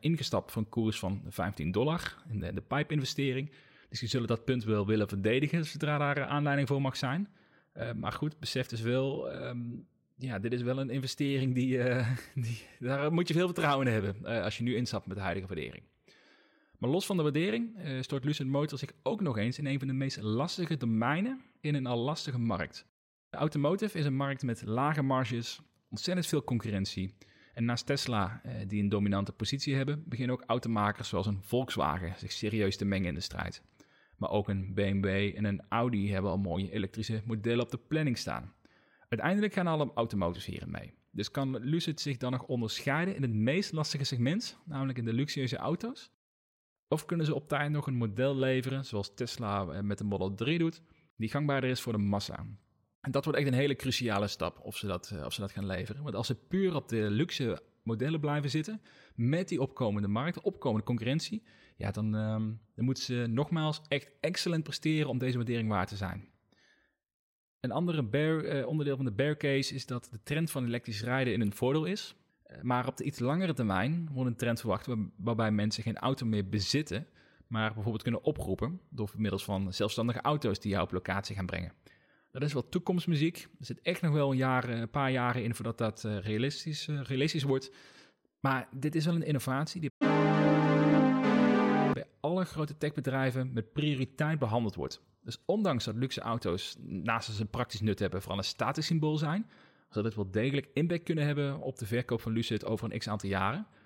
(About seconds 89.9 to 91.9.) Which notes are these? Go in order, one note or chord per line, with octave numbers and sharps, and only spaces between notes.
D#3 G#3 C4 D4
D4
D4
C4
D3 G#3 B3 D4
G4